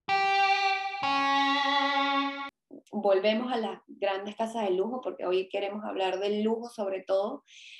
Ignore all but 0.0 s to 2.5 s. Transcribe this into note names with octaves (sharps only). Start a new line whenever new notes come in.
G4
C#4